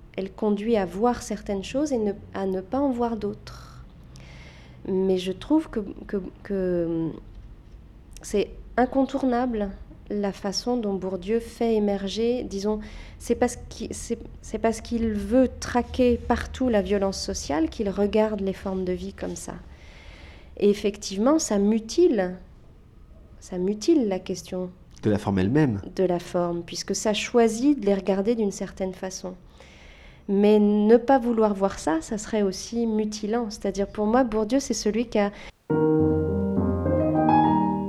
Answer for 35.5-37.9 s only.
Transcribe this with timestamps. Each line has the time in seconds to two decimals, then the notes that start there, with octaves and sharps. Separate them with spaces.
35.70 D#3 A#4
35.99 F2
36.28 G3
36.57 F2
36.85 D#3 C5
37.00 D#5
37.15 D#2 G5
37.29 G#5
37.44 G3 A#5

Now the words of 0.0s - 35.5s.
elle conduit à voir certaines choses et ne- à ne pas en voir d'autres. Mais je trouve que, que- que c'est incontournable la façon dont Bourdieu fait émerger, disons, c'est parce qu'il c'est- c'est parce qu'il veut traquer partout la violence sociale qu'il regarde les formes de vie comme ça. Et effectivement, ça mutile, ça mutile la question De la forme elle-même. de la forme, puisque ça choisit de les regarder d'une certaine façon. Mais ne pas vouloir voir ça, ça serait aussi mutilant. C'est-à-dire pour moi, Bourdieu, c'est celui qui a